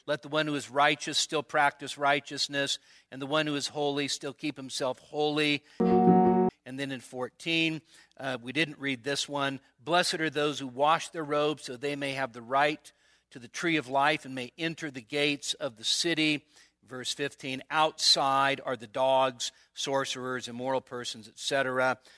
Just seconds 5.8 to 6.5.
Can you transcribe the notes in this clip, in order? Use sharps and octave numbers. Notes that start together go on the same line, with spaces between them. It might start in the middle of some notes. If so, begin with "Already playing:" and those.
Already playing: F#3 A#3
F#4
F#3
F#4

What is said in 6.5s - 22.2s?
And then in 14, uh, we didn't read this one. Blessed are those who wash their robes so they may have the right to the tree of life and may enter the gates of the city. Verse 15, outside are the dogs, sorcerers, immoral persons, etc.